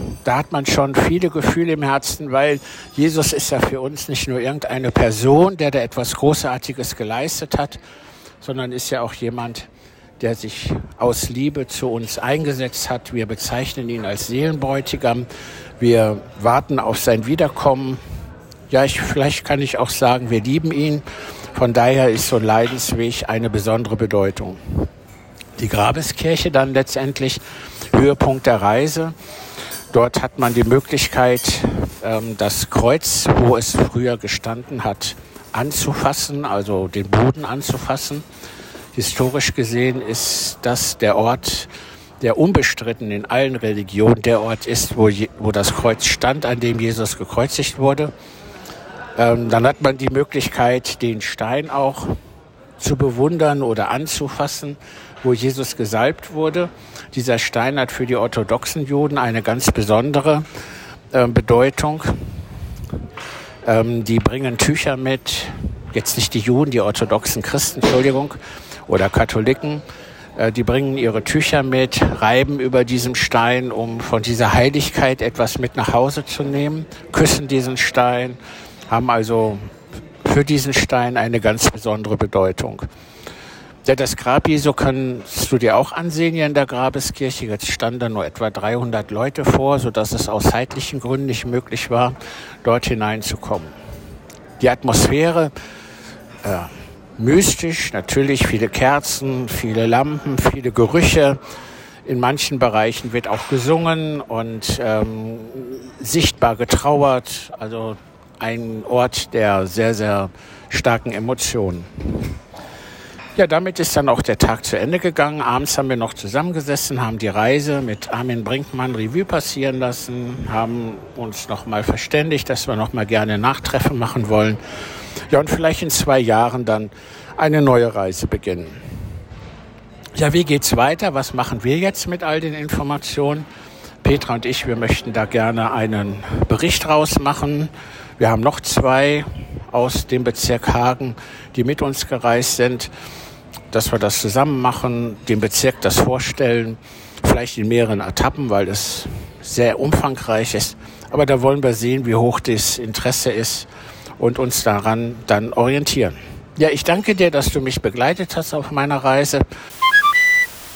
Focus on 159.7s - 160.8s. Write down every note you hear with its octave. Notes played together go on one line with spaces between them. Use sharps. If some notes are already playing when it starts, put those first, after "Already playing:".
C6
G#6
D6
B6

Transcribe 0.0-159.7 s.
da hat man schon viele Gefühle im Herzen, weil Jesus ist ja für uns nicht nur irgendeine Person, der da etwas Großartiges geleistet hat, sondern ist ja auch jemand, der sich aus Liebe zu uns eingesetzt hat. Wir bezeichnen ihn als Seelenbräutigam. Wir warten auf sein Wiederkommen. Ja, ich, vielleicht kann ich auch sagen, wir lieben ihn. Von daher ist so ein Leidensweg eine besondere Bedeutung. Die Grabeskirche dann letztendlich Höhepunkt der Reise. Dort hat man die Möglichkeit, ähm, das Kreuz, wo es früher gestanden hat, anzufassen, also den Boden anzufassen. Historisch gesehen ist das der Ort, der unbestritten in allen Religionen der Ort ist, wo, wo das Kreuz stand, an dem Jesus gekreuzigt wurde. Ähm, dann hat man die Möglichkeit, den Stein auch zu bewundern oder anzufassen, wo Jesus gesalbt wurde. Dieser Stein hat für die orthodoxen Juden eine ganz besondere äh, Bedeutung. Ähm, die bringen Tücher mit, jetzt nicht die Juden, die orthodoxen Christen, Entschuldigung, oder Katholiken. Äh, die bringen ihre Tücher mit, reiben über diesem Stein, um von dieser Heiligkeit etwas mit nach Hause zu nehmen, küssen diesen Stein, haben also für diesen Stein eine ganz besondere Bedeutung. Ja, das Grab Jesu kannst du dir auch ansehen hier in der Grabeskirche. Jetzt standen da nur etwa 300 Leute vor, sodass es aus zeitlichen Gründen nicht möglich war, dort hineinzukommen. Die Atmosphäre, äh, mystisch, natürlich viele Kerzen, viele Lampen, viele Gerüche. In manchen Bereichen wird auch gesungen und ähm, sichtbar getrauert. Also ein Ort der sehr, sehr starken Emotionen. Ja, damit ist dann auch der Tag zu Ende gegangen. Abends haben wir noch zusammengesessen, haben die Reise mit Armin Brinkmann Revue passieren lassen, haben uns nochmal verständigt, dass wir nochmal gerne Nachtreffen machen wollen. Ja, und vielleicht in zwei Jahren dann eine neue Reise beginnen. Ja, wie geht's weiter? Was machen wir jetzt mit all den Informationen? Petra und ich, wir möchten da gerne einen Bericht rausmachen. Wir haben noch zwei aus dem Bezirk Hagen, die mit uns gereist sind, dass wir das zusammen machen, dem Bezirk das vorstellen, vielleicht in mehreren Etappen, weil es sehr umfangreich ist. Aber da wollen wir sehen, wie hoch das Interesse ist und uns daran dann orientieren. Ja, ich danke dir, dass du mich begleitet hast auf meiner Reise.